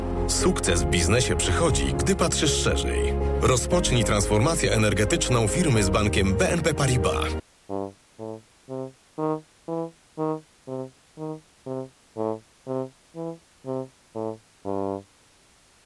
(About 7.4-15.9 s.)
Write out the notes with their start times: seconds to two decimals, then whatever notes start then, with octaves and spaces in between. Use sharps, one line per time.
7.70 G2
8.19 A2
8.69 C3
9.18 D#3
9.68 E3
10.18 D#3
10.67 C3
11.18 D#3
11.66 C3
12.16 A2
12.67 C3
13.15 E3
13.66 C3
14.15 A2
14.65 G2